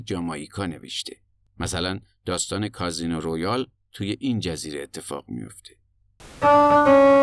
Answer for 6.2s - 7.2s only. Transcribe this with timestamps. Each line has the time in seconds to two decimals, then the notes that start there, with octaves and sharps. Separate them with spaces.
6.42 D4
6.87 C#4